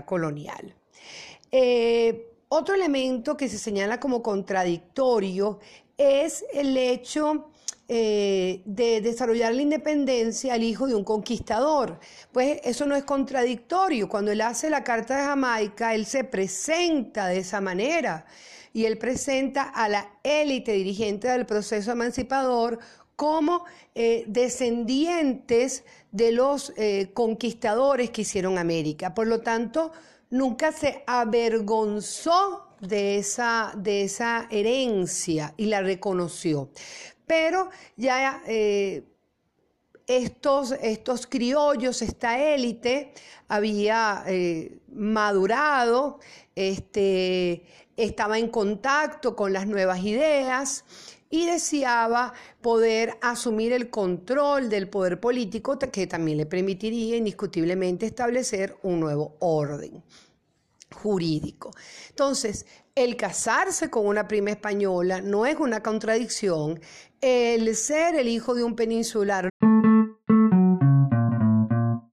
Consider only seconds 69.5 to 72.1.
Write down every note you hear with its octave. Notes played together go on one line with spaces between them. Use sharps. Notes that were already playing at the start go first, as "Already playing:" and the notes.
A3
A3
A3
F#3
C#3
A#2
A#2
A2
A#2